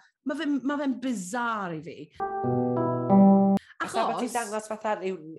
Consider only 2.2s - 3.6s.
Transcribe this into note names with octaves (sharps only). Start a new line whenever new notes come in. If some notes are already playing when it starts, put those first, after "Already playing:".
Already playing: A3 G4
B2
E4
G3